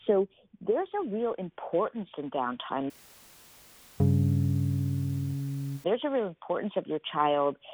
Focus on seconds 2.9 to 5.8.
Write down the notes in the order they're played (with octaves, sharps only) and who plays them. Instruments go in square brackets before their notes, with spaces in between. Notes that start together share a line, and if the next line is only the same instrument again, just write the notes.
[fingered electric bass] G2 [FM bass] C#3